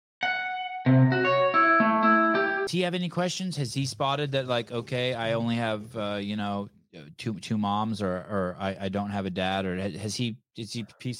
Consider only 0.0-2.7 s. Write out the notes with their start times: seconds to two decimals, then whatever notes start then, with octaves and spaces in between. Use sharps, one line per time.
0.23 F#5
0.86 C3
1.12 F#4
1.25 C#5
1.54 E4
1.80 A3
2.03 E4
2.35 G4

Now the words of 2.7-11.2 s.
he have any questions has he spotted that like okay i only have uh you know two two moms or or i, I don't have a dad or has he does he piece